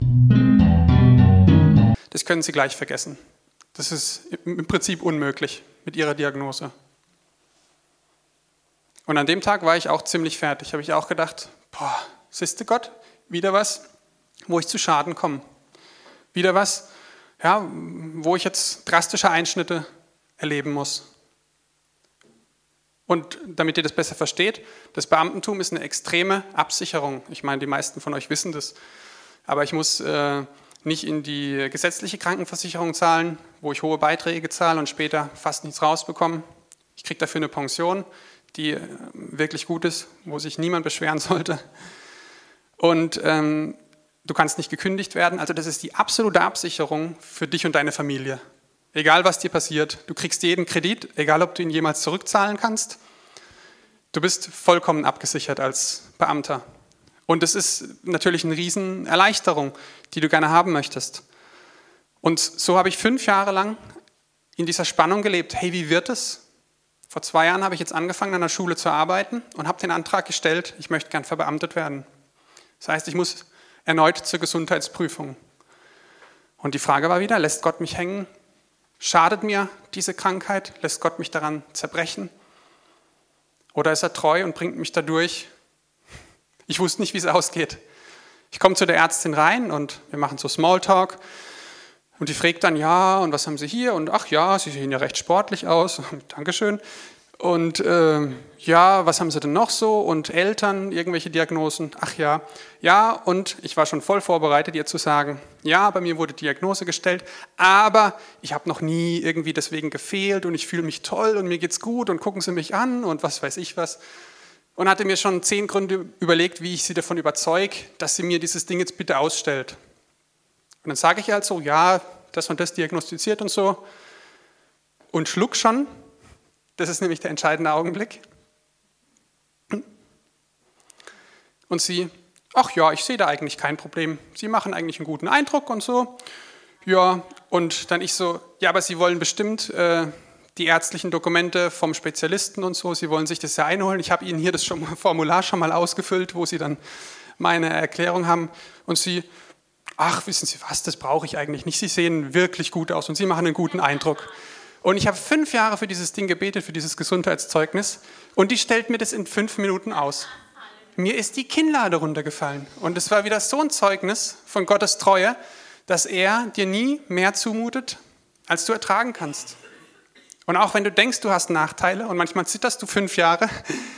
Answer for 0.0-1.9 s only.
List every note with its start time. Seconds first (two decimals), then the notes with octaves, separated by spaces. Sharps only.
0.01 B2
0.30 G#3 C4
0.59 E2
0.88 B2 G3
1.17 F#2
1.47 D#3 G#3 C#4
1.76 A2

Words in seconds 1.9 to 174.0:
das können Sie gleich vergessen. Das ist im Prinzip unmöglich mit Ihrer Diagnose. Und an dem Tag war ich auch ziemlich fertig. Habe ich auch gedacht, boah, siehste Gott, wieder was, wo ich zu Schaden komme. Wieder was, ja, wo ich jetzt drastische Einschnitte erleben muss. Und damit ihr das besser versteht, das Beamtentum ist eine extreme Absicherung. Ich meine, die meisten von euch wissen das. Aber ich muss äh, nicht in die gesetzliche Krankenversicherung zahlen, wo ich hohe Beiträge zahle und später fast nichts rausbekomme. Ich kriege dafür eine Pension die äh, wirklich gut ist, wo sich niemand beschweren sollte. Und ähm, du kannst nicht gekündigt werden. Also das ist die absolute Absicherung für dich und deine Familie. Egal was dir passiert, du kriegst jeden Kredit, egal ob du ihn jemals zurückzahlen kannst. Du bist vollkommen abgesichert als Beamter. Und es ist natürlich eine Riesenerleichterung, die du gerne haben möchtest. Und so habe ich fünf Jahre lang in dieser Spannung gelebt. Hey, wie wird es? Vor zwei Jahren habe ich jetzt angefangen, an der Schule zu arbeiten und habe den Antrag gestellt, ich möchte gern verbeamtet werden. Das heißt, ich muss erneut zur Gesundheitsprüfung. Und die Frage war wieder, lässt Gott mich hängen? Schadet mir diese Krankheit? Lässt Gott mich daran zerbrechen? Oder ist er treu und bringt mich dadurch? Ich wusste nicht, wie es ausgeht. Ich komme zu der Ärztin rein und wir machen so Smalltalk. Und die fragt dann, ja, und was haben Sie hier? Und ach ja, Sie sehen ja recht sportlich aus. Dankeschön. Und äh, ja, was haben Sie denn noch so? Und Eltern, irgendwelche Diagnosen? Ach ja, ja, und ich war schon voll vorbereitet, ihr zu sagen, ja, bei mir wurde Diagnose gestellt, aber ich habe noch nie irgendwie deswegen gefehlt und ich fühle mich toll und mir geht's gut und gucken Sie mich an und was weiß ich was. Und hatte mir schon zehn Gründe überlegt, wie ich Sie davon überzeuge, dass sie mir dieses Ding jetzt bitte ausstellt. Und dann sage ich halt so, ja, das und das diagnostiziert und so und schluck schon das ist nämlich der entscheidende Augenblick. Und sie, ach ja, ich sehe da eigentlich kein Problem. Sie machen eigentlich einen guten Eindruck und so. Ja, und dann ich so, ja, aber Sie wollen bestimmt äh, die ärztlichen Dokumente vom Spezialisten und so, Sie wollen sich das ja einholen. Ich habe Ihnen hier das schon, Formular schon mal ausgefüllt, wo Sie dann meine Erklärung haben. Und Sie, ach, wissen Sie was, das brauche ich eigentlich nicht. Sie sehen wirklich gut aus und Sie machen einen guten Eindruck. Und ich habe fünf Jahre für dieses Ding gebetet, für dieses Gesundheitszeugnis. Und die stellt mir das in fünf Minuten aus. Mir ist die Kinnlade runtergefallen. Und es war wieder so ein Zeugnis von Gottes Treue, dass er dir nie mehr zumutet, als du ertragen kannst. Und auch wenn du denkst, du hast Nachteile und manchmal zitterst du fünf Jahre,